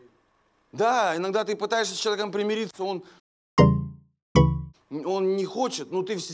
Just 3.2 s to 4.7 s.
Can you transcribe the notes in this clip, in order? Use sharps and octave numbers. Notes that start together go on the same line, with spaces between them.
E2 C#3 E3 G3 A#5 C6
D2 C#3 E3 B5 C#6